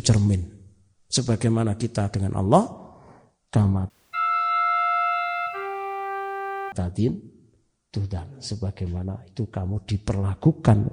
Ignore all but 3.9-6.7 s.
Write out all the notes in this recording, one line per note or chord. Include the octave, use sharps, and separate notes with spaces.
F5 E6
G4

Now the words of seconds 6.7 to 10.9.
tadin tudan sebagaimana itu kamu diperlakukan